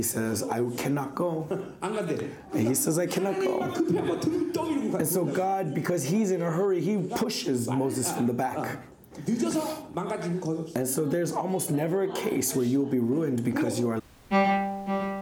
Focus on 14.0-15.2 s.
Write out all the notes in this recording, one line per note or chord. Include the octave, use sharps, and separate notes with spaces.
G3
G3